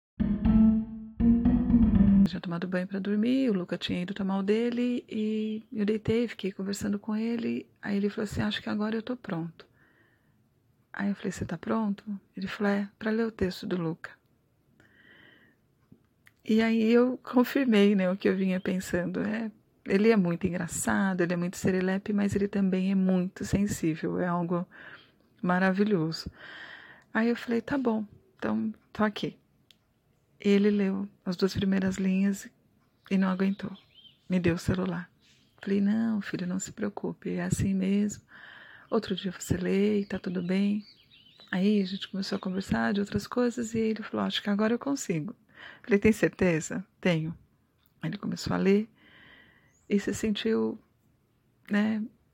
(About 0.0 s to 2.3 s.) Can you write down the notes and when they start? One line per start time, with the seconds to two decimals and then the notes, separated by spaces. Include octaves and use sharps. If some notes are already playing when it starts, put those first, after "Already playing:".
0.20 G#3
0.45 A3
1.20 A#3
1.45 B3
1.70 A#3
1.82 A3
1.95 G3
2.08 G3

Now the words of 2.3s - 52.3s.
tinha tomado banho para dormir, o Luca tinha ido tomar o dele e eu deitei, fiquei conversando com ele. Aí ele falou assim: Acho que agora eu tô pronto. Aí eu falei: Você tá pronto? Ele falou: É, para ler o texto do Luca. E aí eu confirmei né, o que eu vinha pensando. É, ele é muito engraçado, ele é muito serelepe, mas ele também é muito sensível, é algo maravilhoso. Aí eu falei: Tá bom, então tô aqui. Ele leu as duas primeiras linhas e não aguentou. Me deu o celular. Falei, não, filho, não se preocupe, é assim mesmo. Outro dia você lê e tá tudo bem. Aí a gente começou a conversar de outras coisas e ele falou, acho que agora eu consigo. Falei, tem certeza? Tenho. Ele começou a ler e se sentiu, né,